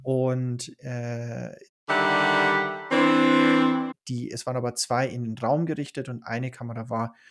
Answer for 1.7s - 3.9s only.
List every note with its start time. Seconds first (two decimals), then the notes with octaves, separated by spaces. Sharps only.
1.89 D3 D#3 G3 G4 E5 F#5
2.91 E3 C4 D4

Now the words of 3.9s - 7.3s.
die, es waren aber zwei in den Raum gerichtet und eine Kamera war